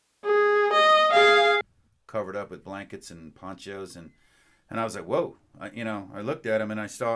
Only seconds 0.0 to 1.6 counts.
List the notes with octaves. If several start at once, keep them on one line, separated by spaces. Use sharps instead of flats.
G#4
D#5
G#4 F5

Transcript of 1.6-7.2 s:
covered up with blankets and ponchos, and and I was like, "Whoa!" I, you know, I looked at them and I saw,